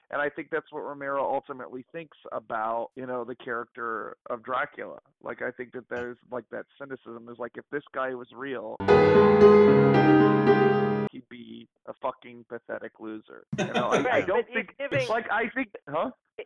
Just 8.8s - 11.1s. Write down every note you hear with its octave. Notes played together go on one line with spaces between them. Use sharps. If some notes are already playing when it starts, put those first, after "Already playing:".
Already playing: G2
D#2 G#4 B4
G#3
G#3 G#4
C#3
D#4 G4
G#3
G#3 G4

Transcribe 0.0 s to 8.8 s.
And i think that's what romero ultimately thinks about you know the character of dracula. Like i think that there's like that cynicism is like if this guy was real